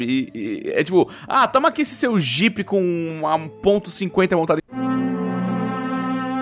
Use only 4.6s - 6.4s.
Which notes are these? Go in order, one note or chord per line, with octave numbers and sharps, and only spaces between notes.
B2 F#3 A3 C4
C4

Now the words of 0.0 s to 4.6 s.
E, e- é tipo, ah, toma aqui esse seu Jeep com um ponto .50 montado